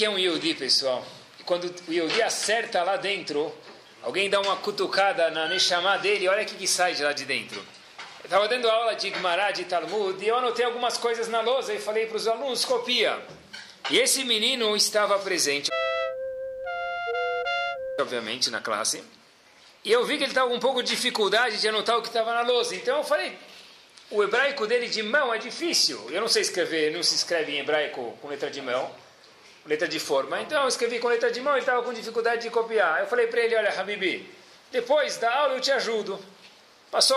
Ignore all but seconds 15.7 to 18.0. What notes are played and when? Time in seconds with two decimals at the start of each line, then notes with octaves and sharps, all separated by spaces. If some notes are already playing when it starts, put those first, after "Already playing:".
Already playing: C5 E5
16.66 F5
17.07 A#4
17.13 B4 F5
17.45 C#5 F5
17.75 C5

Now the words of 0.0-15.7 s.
é um Yehudi, pessoal. E quando o Yehudi acerta lá dentro, alguém dá uma cutucada na Neshama dele, olha o que, que sai de lá de dentro. Eu estava dando aula de Gemara, de Talmud, e eu anotei algumas coisas na lousa e falei para os alunos, copia. E esse menino estava presente,